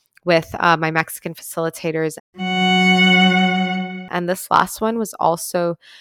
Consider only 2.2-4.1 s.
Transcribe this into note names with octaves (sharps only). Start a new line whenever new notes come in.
F#3 F#5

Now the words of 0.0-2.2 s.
with uh, my Mexican facilitators.